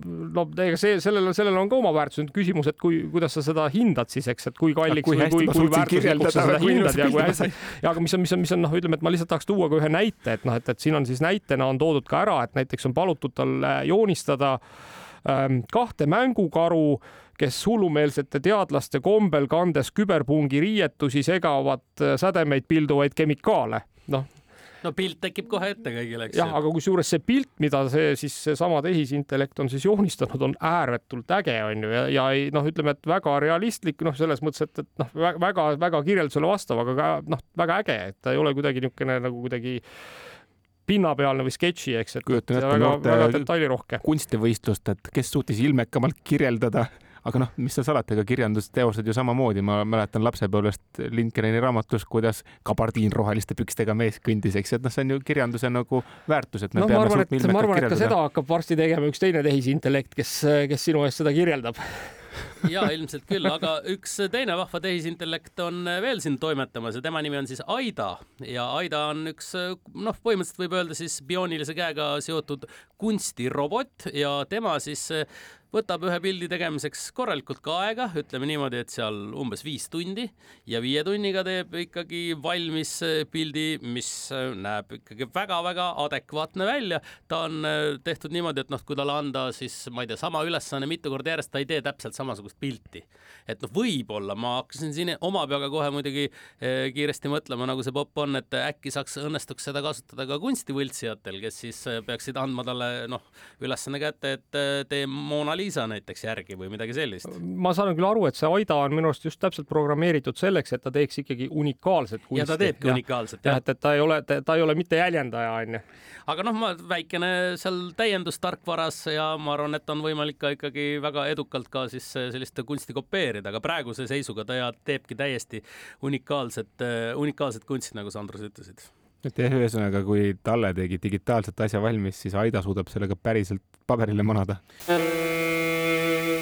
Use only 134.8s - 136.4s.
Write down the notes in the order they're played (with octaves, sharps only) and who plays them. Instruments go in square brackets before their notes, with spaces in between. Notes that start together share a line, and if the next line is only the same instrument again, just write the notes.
[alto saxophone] F3
E3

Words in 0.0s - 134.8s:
no ega see, sellel, sellel on ka oma väärtus, nüüd küsimus, et kui, kuidas sa seda hindad siis, eks, et kui kalliks kui või kui, kui väärtuslikuks sa seda hindad ja kui hästi. ja aga mis on, mis on, mis on noh, ütleme, et ma lihtsalt tahaks tuua ka ühe näite, et noh, et, et siin on siis näitena on toodud ka ära, et näiteks on palutud tal joonistada ähm, kahte mängukaru, kes hullumeelsete teadlaste kombel, kandes küberpungi riietusi, segavad äh, sädemeid pilduvaid kemikaale. noh no pilt tekib kohe ette kõigile, eks jah, aga kusjuures see pilt, mida see siis seesama tehisintellekt on siis joonistanud, on ääretult äge, on ju, ja, ja ei noh, ütleme, et väga realistlik, noh, selles mõttes, et, et noh, väga-väga kirjeldusele vastav, aga ka noh, väga äge, et ta ei ole kuidagi niisugune nagu kuidagi pinnapealne või sketši, eks, et kujutan ette noorte väga detailirohke kunstivõistlust, et kes suutis ilmekamalt kirjeldada. Aga noh, mis seal salata, ega kirjandusteosed ju samamoodi, ma mäletan lapsepõlvest Lindgreni raamatust, kuidas kabardiin roheliste pükstega mees kõndis, eks, et noh, see on ju kirjanduse nagu väärtus, et me no, peame suutma ilmekalt kirjeldada. ma arvan, et ka seda hakkab varsti tegema üks teine tehisintellekt, kes, kes sinu eest seda kirjeldab ja ilmselt küll, aga üks teine vahva tehisintellekt on veel siin toimetamas ja tema nimi on siis Aida. Ja Aida on üks noh, põhimõtteliselt võib öelda siis bioonilise käega seotud kunstirobot ja tema siis võtab ühe pildi tegemiseks korralikult ka aega, ütleme niimoodi, et seal umbes viis tundi ja viie tunniga teeb ikkagi valmis pildi, mis näeb ikkagi väga-väga adekvaatne välja. ta on äh, tehtud niimoodi, et noh, kui talle anda siis ma ei tea, sama ülesanne mitu korda järjest, ta ei tee täpselt samasugust pilti. et noh, võib-olla ma hakkasin siin oma peaga kohe muidugi äh, kiiresti mõtlema, nagu see popp on, et äkki saaks, õnnestuks seda kasutada ka kunstivõltsijatel, kes siis äh, peaksid andma talle noh, ülesanne kätte, et tee Mona Lisa Lisa näiteks järgi või midagi sellist. ma saan küll aru, et see Aida on minu arust just täpselt programmeeritud selleks, et ta teeks ikkagi unikaalset kunsti. ja ta teebki ja. unikaalset, jah. et, et ta ei ole, ta ei ole mitte jäljendaja, onju. aga noh, ma väikene seal täiendus tarkvaras ja ma arvan, et on võimalik ka ikkagi väga edukalt ka siis sellist kunsti kopeerida, aga praeguse seisuga ta teebki täiesti unikaalset, unikaalset kunsti, nagu sa, Andrus, ütlesid et jah, ühesõnaga, kui Talle tegi digitaalselt asja valmis, siis Aida suudab sellega päriselt paberile manada.